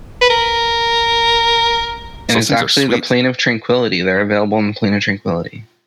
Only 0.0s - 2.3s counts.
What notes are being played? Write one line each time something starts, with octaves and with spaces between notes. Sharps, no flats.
B4
A#4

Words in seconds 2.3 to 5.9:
and Those it's actually the plane of tranquility. They're available in the plane of tranquility.